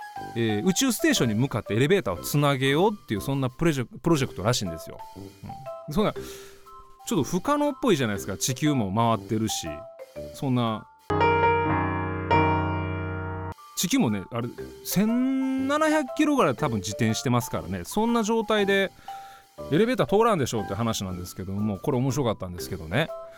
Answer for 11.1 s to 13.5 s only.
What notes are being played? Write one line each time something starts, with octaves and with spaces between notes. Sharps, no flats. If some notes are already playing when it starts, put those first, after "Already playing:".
Already playing: F#2 D#3 G#4
A#4
A#4
F#2 D#3
F#2 D#3 A#4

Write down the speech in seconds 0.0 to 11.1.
えー、宇宙ステーションに向かってエレベーターをつなげようっていうそんなプロジェプロジェクトらしいんですよ。うん、そんなちょっと不可能っぽいじゃないですか。地球も回ってるし。そんな